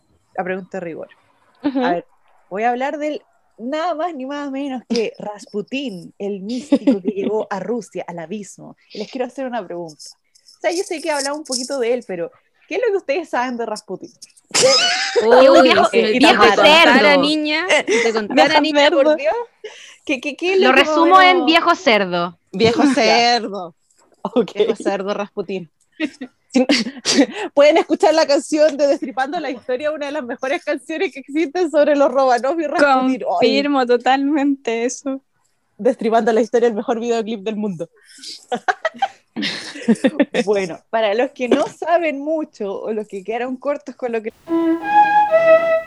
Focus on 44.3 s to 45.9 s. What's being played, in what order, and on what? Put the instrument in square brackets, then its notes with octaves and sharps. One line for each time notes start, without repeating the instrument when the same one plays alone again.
[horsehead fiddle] E4
G#5
E5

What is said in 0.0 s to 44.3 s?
La pregunta de rigor. A ver, voy a hablar del nada más ni más menos que Rasputín, el místico que llegó a Rusia, al abismo. Y les quiero hacer una pregunta. O sea, yo sé que he hablado un poquito de él, pero ¿Qué es lo que ustedes saben de Rasputin? Uy, viejo, viejo cerdo. niña, te contara niña, por Dios. ¿Qué, qué, qué lo, resumo en viejo cerdo. Viejo cerdo. okay. Viejo cerdo Rasputin. Pueden escuchar la canción de Destripando la Historia, una de las mejores canciones que existen sobre los Romanov y Rasputin. Confirmo totalmente eso. Destripando la Historia, el mejor videoclip del mundo. bueno, para los que no saben mucho o los que quedaron cortos con lo que